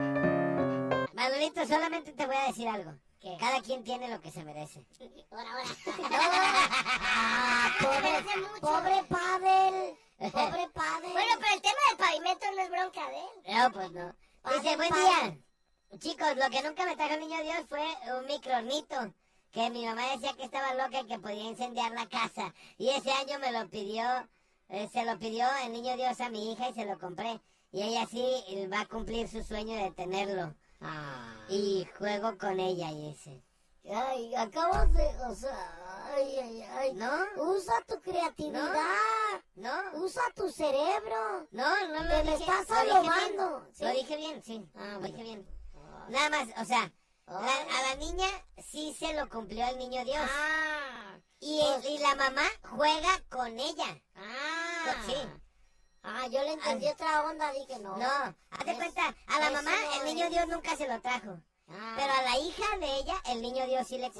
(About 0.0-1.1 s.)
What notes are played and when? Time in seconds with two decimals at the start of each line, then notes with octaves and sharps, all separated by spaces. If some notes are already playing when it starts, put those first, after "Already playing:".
Already playing: C#3 D5
0.15 D5
0.23 F3 D#5
0.57 C3 C#5
0.91 C5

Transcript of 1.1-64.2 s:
Manolito, solamente te voy a decir algo. Cada quien tiene lo que se merece. Ahora, ahora. Ah, pobre, pobre Pavel. Pobre Pavel. Bueno, pero el tema del pavimento no es bronca de él. No, pues no. Dice, buen día. Chicos, lo que nunca me trajo el niño Dios fue un microornito. Que mi mamá decía que estaba loca y que podía incendiar la casa. Y ese año me lo pidió, eh, se lo pidió el niño Dios a mi hija y se lo compré. Y ella sí va a cumplir su sueño de tenerlo. Y juego con ella y ese. Ay, acabas de, o sea, ay, ay, ay. ¿No? Usa tu creatividad. ¿No? Usa tu cerebro. No, no lo Te me dije. estás lo dije bien. alomando, ¿sí? Lo dije bien, sí. Ah, lo dije bien. Nada más, o sea, la- a la niña sí se lo cumplió el niño Dios. Ah, Y, el- y la mamá juega con ella. ah. Sí. Ah, yo le entendí otra onda, dije no. No, hazte Es- cuenta, a la mamá el niño. Dios nunca se lo trajo. Ah, Pero a la hija de ella, el niño Dios sí le sí